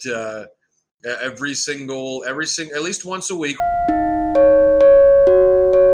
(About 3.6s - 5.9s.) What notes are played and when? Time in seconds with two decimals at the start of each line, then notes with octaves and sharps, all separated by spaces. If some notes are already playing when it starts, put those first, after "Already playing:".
Already playing: F5
3.88 D#4
4.35 C#5
4.81 C#5
5.27 F#4
5.73 C#5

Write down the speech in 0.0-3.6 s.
uh, every single every single at least once a week,